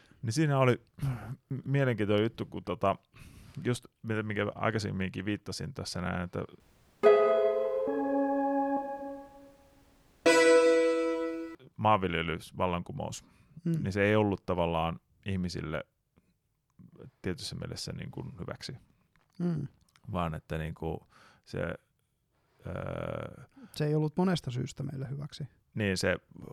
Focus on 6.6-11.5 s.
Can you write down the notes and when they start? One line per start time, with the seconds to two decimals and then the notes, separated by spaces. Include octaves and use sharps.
7.03 G#4 A4 B4 C5 E5
7.87 C#4 C#5 G#5
10.26 E4 B4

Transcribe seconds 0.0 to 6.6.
Niin siinä oli mielenkiintoinen juttu, kun tota, just mitä- minkä aikaisemminkin viittasin tässä näin, että